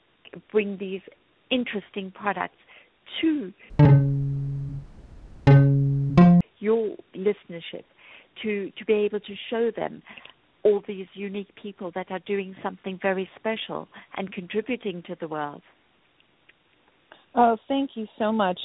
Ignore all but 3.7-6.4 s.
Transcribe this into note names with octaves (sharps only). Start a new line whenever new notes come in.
D3
C#3
C#3
F3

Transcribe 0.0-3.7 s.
bring these interesting products to